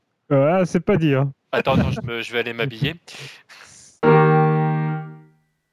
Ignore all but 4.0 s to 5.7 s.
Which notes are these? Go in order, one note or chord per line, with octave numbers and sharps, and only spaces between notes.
D#3 A#3 G4 A#4